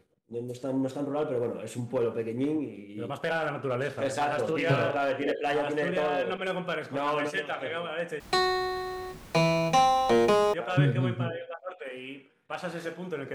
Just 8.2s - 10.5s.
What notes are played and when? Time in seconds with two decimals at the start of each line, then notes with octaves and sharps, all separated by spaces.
8.33 F#4
9.35 E3
9.74 C4
10.10 A#2
10.29 G#3